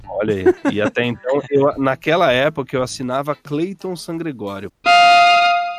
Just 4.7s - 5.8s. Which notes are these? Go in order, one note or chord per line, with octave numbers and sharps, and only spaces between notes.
F5 D#6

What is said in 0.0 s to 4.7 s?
Olha aí. E até então, eu, naquela época, eu assinava Cleiton Sangregório.